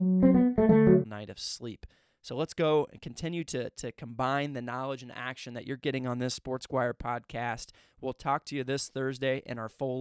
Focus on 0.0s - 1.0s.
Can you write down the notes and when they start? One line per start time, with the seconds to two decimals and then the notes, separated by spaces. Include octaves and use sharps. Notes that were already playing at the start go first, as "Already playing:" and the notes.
Already playing: F#3
0.23 C4
0.34 B3
0.58 A3
0.69 D3 A3
0.87 F#3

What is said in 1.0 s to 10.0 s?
night of sleep. So let's go and continue to, to combine the knowledge and action that you're getting on this Sports Squire podcast. We'll talk to you this Thursday in our full